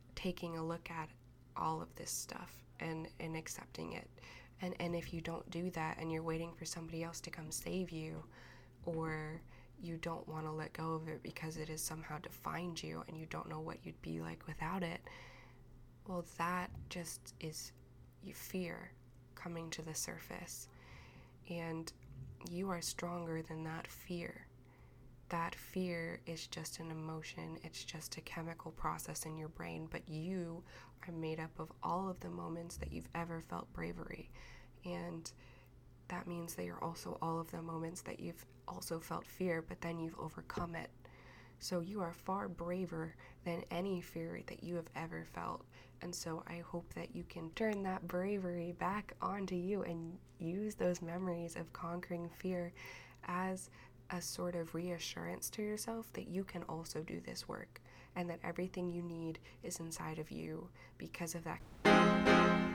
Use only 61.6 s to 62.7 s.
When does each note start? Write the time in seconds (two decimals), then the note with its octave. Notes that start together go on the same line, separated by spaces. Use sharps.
61.85 F3 G#3 C4
62.26 F3 G#3 C4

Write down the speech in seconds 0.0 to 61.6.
taking a look at all of this stuff and, and accepting it. And, and if you don't do that and you're waiting for somebody else to come save you, or you don't want to let go of it because it has somehow defined you and you don't know what you'd be like without it, well, that just is fear coming to the surface. And you are stronger than that fear that fear is just an emotion, it's just a chemical process in your brain, but you are made up of all of the moments that you've ever felt bravery. And that means that you're also all of the moments that you've also felt fear, but then you've overcome it. So you are far braver than any fear that you have ever felt. And so I hope that you can turn that bravery back onto you and use those memories of conquering fear as a sort of reassurance to yourself that you can also do this work and that everything you need is inside of you because of that